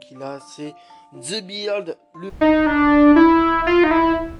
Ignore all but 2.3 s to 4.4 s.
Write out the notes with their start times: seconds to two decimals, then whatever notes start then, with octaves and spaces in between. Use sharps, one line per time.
2.41 D#4
2.66 D4
3.16 E4
3.67 F4
3.84 D#4
3.91 E4